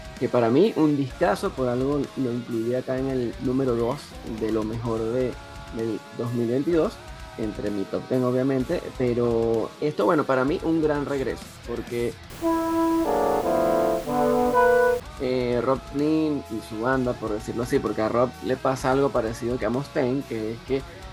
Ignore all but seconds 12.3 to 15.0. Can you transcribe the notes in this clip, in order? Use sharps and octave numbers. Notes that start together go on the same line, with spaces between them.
E4
A2 F#3 A#3 D4 G#4
D3 F3 A3 B3 E4
D3 B3
A#3 B4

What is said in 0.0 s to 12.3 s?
que para mí un discazo, por algo lo incluí acá en el número 2 de lo mejor de, del 2022, entre mi top 10 obviamente, pero esto bueno, para mí un gran regreso, porque